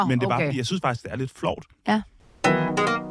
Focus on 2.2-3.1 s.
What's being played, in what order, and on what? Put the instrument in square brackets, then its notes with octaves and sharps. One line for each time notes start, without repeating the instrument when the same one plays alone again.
[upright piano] D#3 F#3 B3 D#4 [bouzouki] E3
[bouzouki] G#3
A#3